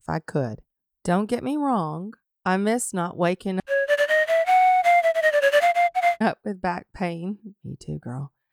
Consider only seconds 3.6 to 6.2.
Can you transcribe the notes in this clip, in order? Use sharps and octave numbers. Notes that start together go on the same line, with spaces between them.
C#5
D5
D5
D#5
E5
F#5
F5
E5
E5
D#5
D5
C#5
D5
F5
F5
F#5
F5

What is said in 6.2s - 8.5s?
up with back pain. Me too, girl.